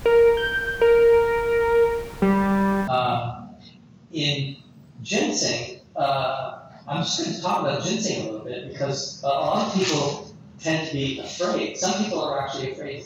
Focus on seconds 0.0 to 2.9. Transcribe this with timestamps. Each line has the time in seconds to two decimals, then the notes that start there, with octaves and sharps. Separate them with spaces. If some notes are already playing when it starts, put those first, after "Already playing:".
0.06 A#4
0.37 G6
0.81 A#4
2.22 G3